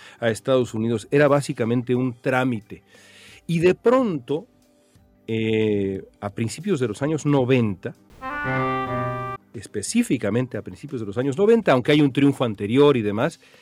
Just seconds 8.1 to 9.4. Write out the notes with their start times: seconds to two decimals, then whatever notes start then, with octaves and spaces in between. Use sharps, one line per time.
8.22 C4
8.30 D4
8.45 C3
8.58 G4
8.86 B2 G4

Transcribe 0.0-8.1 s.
a Estados Unidos. Era básicamente un trámite. Y de pronto, eh, a principios de los años 90,